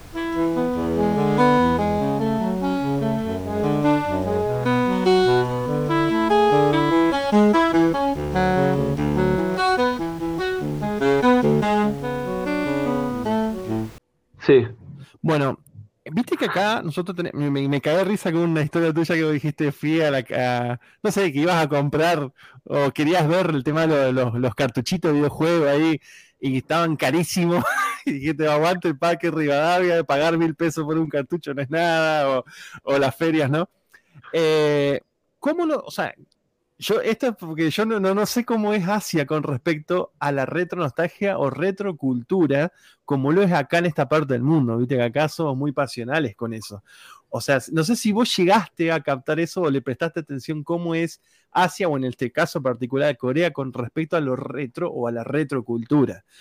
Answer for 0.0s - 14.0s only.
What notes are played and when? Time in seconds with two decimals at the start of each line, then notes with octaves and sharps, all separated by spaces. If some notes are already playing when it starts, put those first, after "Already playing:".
0.15 E4
0.35 E3
0.56 B3
0.76 E2
0.97 G#3
1.16 D3
1.38 B3
1.58 E2
1.78 G#3
1.99 C#3
2.19 A3
2.40 F#3
2.61 C#4
2.81 C#3
3.01 A3
3.23 F#2
3.43 G#3
3.62 D3
3.83 D4
4.04 F#2
4.24 G#3
4.45 B2
4.65 B3
4.86 F#3
5.06 F#4
5.27 B2
5.48 B3
5.67 D3
5.88 E4
6.09 A3
6.29 G#4
6.50 D3
6.71 E4
6.90 E3
7.12 C#4
7.31 G#3
7.52 E4
7.73 E3
7.93 C#4
8.14 D2
8.34 F#3
8.55 C#3
8.75 D2
8.96 D2
9.16 F#3
9.37 E3
9.57 F#4
9.77 B3
9.99 E3
10.19 E3
10.39 F#4
10.60 D2
10.80 G#3
11.00 C#3
11.22 B3
11.42 D2
11.62 G#3
11.83 C#3
12.02 B3
12.24 F#3
12.44 D4
12.65 C#3
12.84 B3
13.06 A2
13.26 A3
13.47 F#3
13.66 A2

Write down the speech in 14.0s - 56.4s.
Sí. Bueno, viste que acá nosotros tenemos, me, me de risa con una historia tuya que dijiste, fui a la, no sé, que ibas a comprar o querías ver el tema de los, los, cartuchitos de videojuegos ahí y estaban carísimos y dijiste, aguante el parque Rivadavia, de pagar mil pesos por un cartucho no es nada, o, o las ferias, ¿no? Eh, ¿Cómo lo, o sea, yo, esto porque yo no, no, sé cómo es Asia con respecto a la retro nostalgia o retrocultura, como lo es acá en esta parte del mundo. Viste que acá somos muy pasionales con eso. O sea, no sé si vos llegaste a captar eso o le prestaste atención cómo es Asia o en este caso particular de Corea con respecto a lo retro o a la retrocultura.